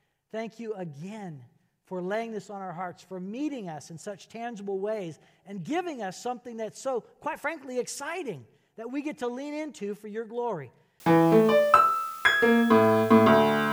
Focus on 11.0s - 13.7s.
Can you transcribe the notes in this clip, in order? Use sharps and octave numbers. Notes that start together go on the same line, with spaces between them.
E3
A3
D5
E6
G#6
A#3
A2
A2
D2